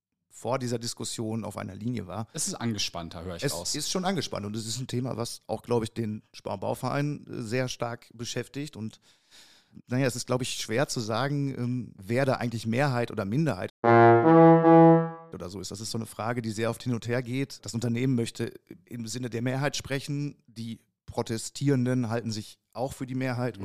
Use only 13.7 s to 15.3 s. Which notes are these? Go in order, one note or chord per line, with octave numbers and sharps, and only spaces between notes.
A#2
E3
E3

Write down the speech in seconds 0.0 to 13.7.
vor dieser Diskussion auf einer Linie war. Es ist angespannter, höre ich es aus. Es ist schon angespannt und es ist ein Thema, was auch, glaube ich, den Sparbauverein äh, sehr stark beschäftigt und naja, es ist, glaube ich, schwer zu sagen, ähm, wer da eigentlich Mehrheit oder Minderheit